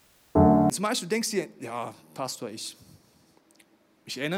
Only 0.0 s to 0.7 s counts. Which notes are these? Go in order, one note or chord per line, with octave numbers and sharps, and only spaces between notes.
F#2 D3 A3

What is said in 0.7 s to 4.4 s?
Zum Beispiel denkst du dir, ja, Pastor, ich, ich erinnere